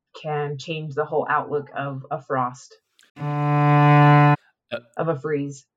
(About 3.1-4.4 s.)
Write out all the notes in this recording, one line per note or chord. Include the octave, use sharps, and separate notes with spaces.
D3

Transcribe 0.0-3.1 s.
can change the whole outlook of a frost,